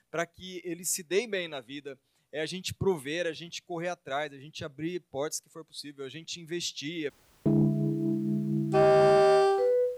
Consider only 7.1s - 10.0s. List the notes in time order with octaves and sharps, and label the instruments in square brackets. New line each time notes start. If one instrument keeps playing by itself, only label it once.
[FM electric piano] D3 G#3 E4
[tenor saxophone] G4 [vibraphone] D#5
[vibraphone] B4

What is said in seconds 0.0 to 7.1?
para que eles se deem bem na vida, é a gente prover, a gente correr atrás, a gente abrir portas que for possível, a gente investir, é